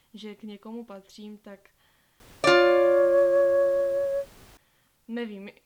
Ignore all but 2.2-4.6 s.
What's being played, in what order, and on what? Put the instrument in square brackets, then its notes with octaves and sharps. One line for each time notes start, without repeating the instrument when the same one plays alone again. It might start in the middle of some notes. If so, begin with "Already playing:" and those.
[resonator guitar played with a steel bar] F4 D5 [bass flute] C#5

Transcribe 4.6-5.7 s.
nevím,